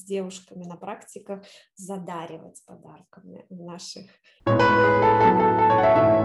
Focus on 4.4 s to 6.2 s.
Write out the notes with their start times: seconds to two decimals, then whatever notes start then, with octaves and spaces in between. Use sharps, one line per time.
4.46 A2 G#3 B3 C#5
4.59 B4
4.84 G#4
5.02 A4
5.20 A2 F#3 B3 A4
5.40 A4
5.58 A4
5.70 C#5
5.78 F#5
5.83 E5
5.95 G#2 E3 A3 E5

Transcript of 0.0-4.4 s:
девушками на практиках задаривать подарками наших